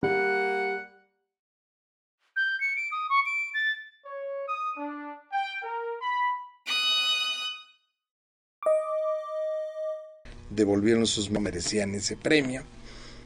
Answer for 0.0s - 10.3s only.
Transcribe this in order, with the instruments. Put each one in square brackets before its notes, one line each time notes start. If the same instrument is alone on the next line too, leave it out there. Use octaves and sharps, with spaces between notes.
[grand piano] G3 [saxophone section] A#3 F#5
[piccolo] G6
C#7
D7
D#6
C#6
D7
A6
[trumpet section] C#5
D#6
D4
G5
A#4
B5
[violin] D#6 F#6
[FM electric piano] D#5 D6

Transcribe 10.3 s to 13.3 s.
devolvieron sus merecían ese premio.